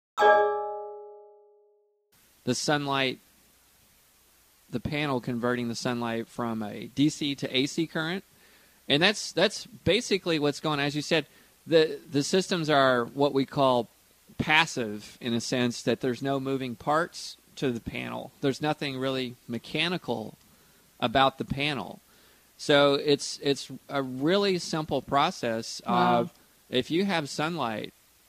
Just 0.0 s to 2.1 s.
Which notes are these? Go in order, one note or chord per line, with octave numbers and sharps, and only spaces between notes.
G#4 D5 D#5 G#5 D6 E6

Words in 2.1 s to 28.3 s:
the sunlight, the panel converting the sunlight from a DC to AC current, and that's that's basically what's going. on. As you said, the the systems are what we call passive in a sense that there's no moving parts to the panel. There's nothing really mechanical about the panel. So it's it's a really simple process Wow. of if you have sunlight